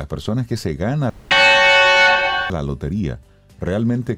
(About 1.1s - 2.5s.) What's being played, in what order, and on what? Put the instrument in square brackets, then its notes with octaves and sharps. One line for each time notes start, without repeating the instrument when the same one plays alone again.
[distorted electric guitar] F#4 [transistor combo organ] C#5 G5 A5